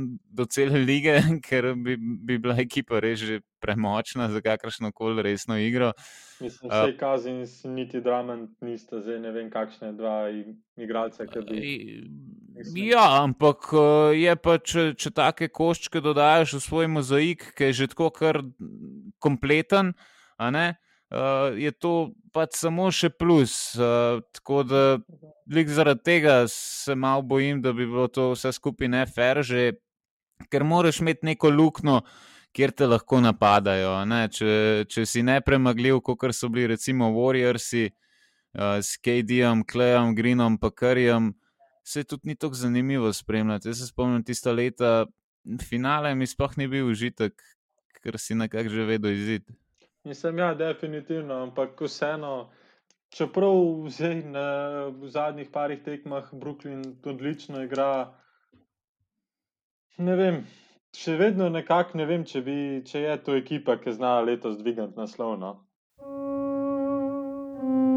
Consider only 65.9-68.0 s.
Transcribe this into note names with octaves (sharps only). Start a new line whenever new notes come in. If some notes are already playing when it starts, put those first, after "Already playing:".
C#4
C4